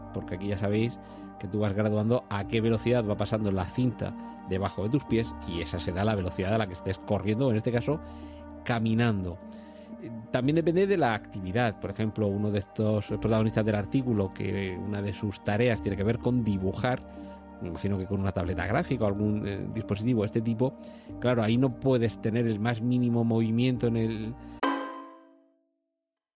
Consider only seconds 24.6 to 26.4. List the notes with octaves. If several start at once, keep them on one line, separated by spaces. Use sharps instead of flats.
C#4 E4 C5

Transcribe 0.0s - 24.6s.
porque aquí ya sabéis que tú vas graduando a qué velocidad va pasando la cinta debajo de tus pies, y esa será la velocidad a la que estés corriendo, en este caso, caminando. También depende de la actividad. Por ejemplo, uno de estos protagonistas del artículo, que una de sus tareas tiene que ver con dibujar, me imagino que con una tableta gráfica o algún eh, dispositivo de este tipo, claro, ahí no puedes tener el más mínimo movimiento en el,